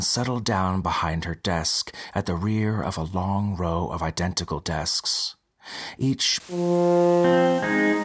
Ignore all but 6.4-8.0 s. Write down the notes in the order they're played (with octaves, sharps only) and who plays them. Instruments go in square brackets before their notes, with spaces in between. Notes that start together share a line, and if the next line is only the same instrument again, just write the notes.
[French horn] F3
[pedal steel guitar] C4
G#3 D#4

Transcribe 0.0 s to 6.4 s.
settled down behind her desk at the rear of a long row of identical desks. Each